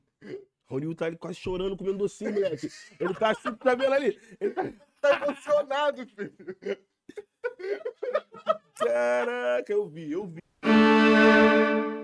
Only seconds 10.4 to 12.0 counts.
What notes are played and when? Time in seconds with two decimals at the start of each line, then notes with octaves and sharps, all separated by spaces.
10.64 A3 D4